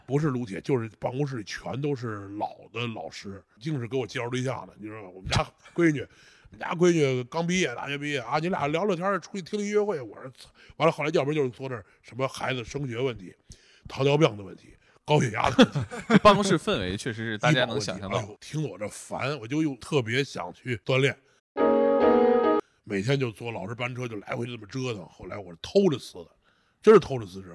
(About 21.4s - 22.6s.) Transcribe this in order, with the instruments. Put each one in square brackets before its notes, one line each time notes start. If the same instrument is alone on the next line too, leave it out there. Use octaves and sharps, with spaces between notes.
[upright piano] A#3 D#4 G#4 [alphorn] C#4
[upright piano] A#3 D#4 G#4 [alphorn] B3
[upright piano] D#4 G#4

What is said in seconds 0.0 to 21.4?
不是撸铁，就是办公室里全都是老的老师，净是给我介绍对象的。你知道吗？我们家闺女，我们家闺女刚毕业，大学毕业啊，你俩聊聊天，出去听音乐会。我说，完了，后来要不然就是说这什么孩子升学问题、糖尿病的问题、高血压的问题， 办公室氛围确实是大家能想象到。哎呦听我这烦，我就又特别想去锻炼，